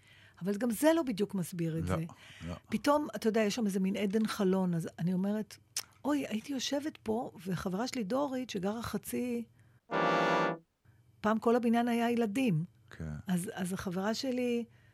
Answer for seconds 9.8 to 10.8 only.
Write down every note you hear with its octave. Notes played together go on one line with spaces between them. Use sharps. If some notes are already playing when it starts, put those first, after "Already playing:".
E3 F3 G3 A#3 C#4 D4